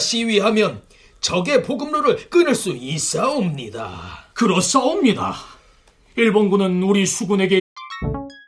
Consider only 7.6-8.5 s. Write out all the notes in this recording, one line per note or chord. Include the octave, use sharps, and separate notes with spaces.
C6 D6
C#6 E6 A#6
A#1 D#2 B2 D3 A3
C#4
G#6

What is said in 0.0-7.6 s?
시위하면 적의 보급로를 끊을 수 있사옵니다. 그렇사옵니다. 일본군은 우리 수군에게